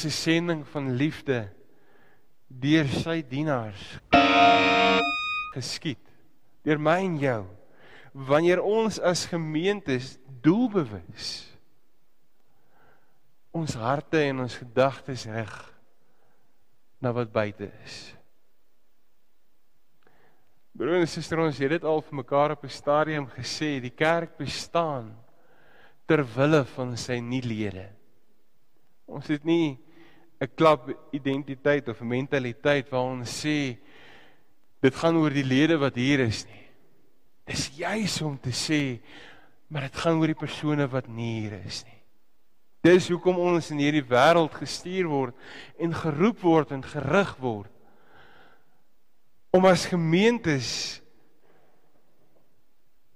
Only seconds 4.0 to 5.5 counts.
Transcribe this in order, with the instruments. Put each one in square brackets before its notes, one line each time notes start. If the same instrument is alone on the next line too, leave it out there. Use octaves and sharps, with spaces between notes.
[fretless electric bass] C#4 D4 [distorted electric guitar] A#4 E5 [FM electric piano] F5 [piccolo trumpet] D#6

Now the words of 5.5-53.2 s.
geskied. Deur my en jou. Wanneer ons as gemeentes doelbewus ons harte en ons gedagtes reg na wat buite is. Broer en suster ons het dit al vir mekaar op 'n stadium gesê die kerk bestaan ter wille van sy nie lede ons het nie 'n klap identiteit of mentaliteit waar ons sê dit gaan oor die lede wat hier is nie. Dis juis om te sê maar dit gaan oor die persone wat nie hier is nie. Dis hoekom ons in hierdie wêreld gestuur word en geroep word en gerig word om as gemeentes